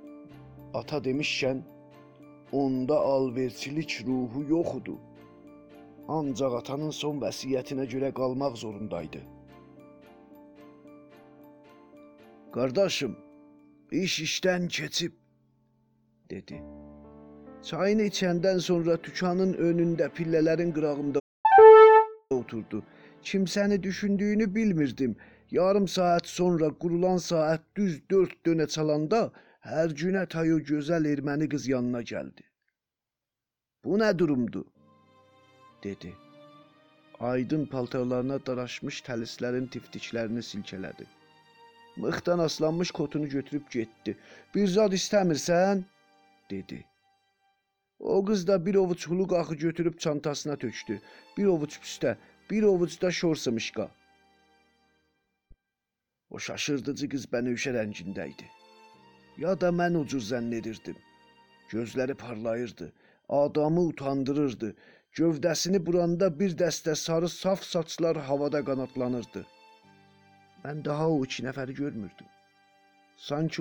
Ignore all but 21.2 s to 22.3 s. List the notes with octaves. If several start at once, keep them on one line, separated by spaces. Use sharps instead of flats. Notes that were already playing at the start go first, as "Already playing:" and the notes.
A5
G5
A4